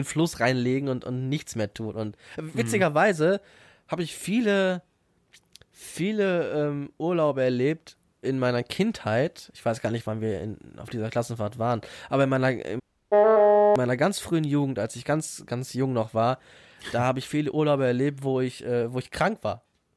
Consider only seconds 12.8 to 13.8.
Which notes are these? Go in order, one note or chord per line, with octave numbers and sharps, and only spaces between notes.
G#3
A3
G#3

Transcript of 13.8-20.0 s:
meiner ganz frühen Jugend, als ich ganz, ganz jung noch war, da habe ich viele Urlaube erlebt, wo ich, äh, wo ich krank war.